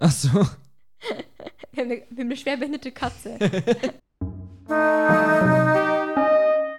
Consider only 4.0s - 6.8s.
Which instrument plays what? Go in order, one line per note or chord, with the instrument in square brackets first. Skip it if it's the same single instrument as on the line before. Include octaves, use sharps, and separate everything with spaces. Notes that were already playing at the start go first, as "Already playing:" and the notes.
[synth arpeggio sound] F#2
[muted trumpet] A3 [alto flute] D#4
[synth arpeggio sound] E3 G3 A#3
C3 F#3
[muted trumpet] G4
[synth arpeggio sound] C#4 G#5 [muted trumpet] D#5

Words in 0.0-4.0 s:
Ach so. Wir haben eine, wir haben eine schwerbehinderte Katze.